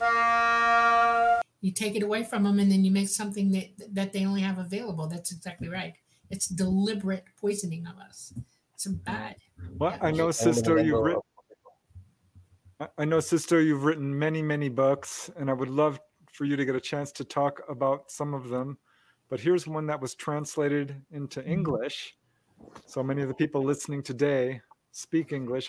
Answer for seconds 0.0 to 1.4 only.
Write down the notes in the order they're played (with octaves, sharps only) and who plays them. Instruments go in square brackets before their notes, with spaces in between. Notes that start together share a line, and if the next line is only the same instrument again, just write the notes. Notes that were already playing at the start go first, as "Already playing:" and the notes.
[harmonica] A#3 [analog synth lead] F5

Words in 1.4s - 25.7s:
You take it away from them and then you make something that that they only have available. That's exactly right. It's deliberate poisoning of us. It's bad. Well, I know, Sixto, you've written. I- I know, Sixto, you've written many, many books, and I would love for you to get a chance to talk about some of them. But here's one that was translated into English. So many of the people listening today speak English.